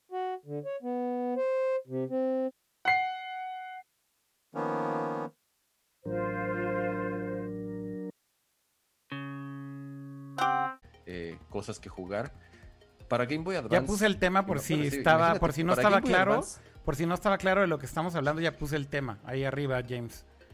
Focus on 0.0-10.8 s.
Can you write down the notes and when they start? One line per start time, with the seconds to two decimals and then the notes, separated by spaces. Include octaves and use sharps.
0.12 F#4
0.46 D3
0.65 C#5
0.82 B3
1.36 C5
1.87 C3
2.10 C4
2.85 F#5 C7
4.55 D#3 F3 A#3 B3 C#4
6.05 A1 F#3 D4 F4 A#4 C5
9.12 C#3
10.38 C4 G4 F#5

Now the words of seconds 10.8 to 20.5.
eh, cosas que jugar. Para Game Boy Advance. Ya puse el tema por si estaba, por si no estaba claro, Advance, por si no estaba claro de lo que estamos hablando, ya puse el tema ahí arriba, James,